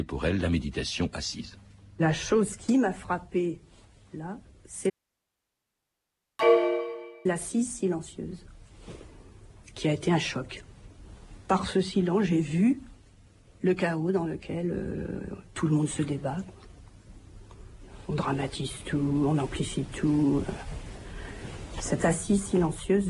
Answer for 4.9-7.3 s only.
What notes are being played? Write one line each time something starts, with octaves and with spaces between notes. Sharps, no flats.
F4 A#4 D#5 E5 A5 C#6